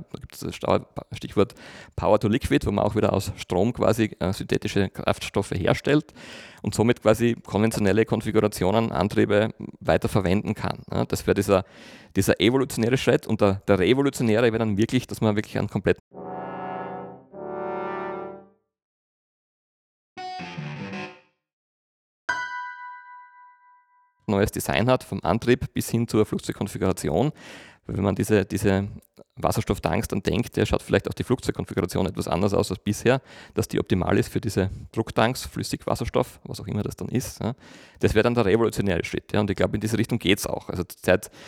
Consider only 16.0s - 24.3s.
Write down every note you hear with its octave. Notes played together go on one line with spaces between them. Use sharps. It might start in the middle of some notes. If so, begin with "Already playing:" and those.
E2 G2 C3 F#3
D2 A2 F#3 G3
F#4
F2 F3
D2
D2 G2
F#4 C5
B5 F#6 G6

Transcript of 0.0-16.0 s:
Da gibt es das Stichwort Power to Liquid, wo man auch wieder aus Strom quasi äh, synthetische Kraftstoffe herstellt und somit quasi konventionelle Konfigurationen, Antriebe weiter verwenden kann. Ja. Das wäre dieser, dieser evolutionäre Schritt und der, der revolutionäre wäre dann wirklich, dass man wirklich ein komplett